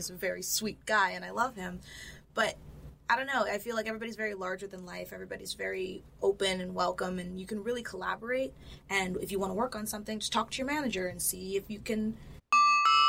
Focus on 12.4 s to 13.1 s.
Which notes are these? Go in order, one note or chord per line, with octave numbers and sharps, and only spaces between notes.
D6
E6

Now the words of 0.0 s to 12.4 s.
He's a very sweet guy, and I love him. But I don't know. I feel like everybody's very larger than life. Everybody's very open and welcome, and you can really collaborate. And if you want to work on something, just talk to your manager and see if you can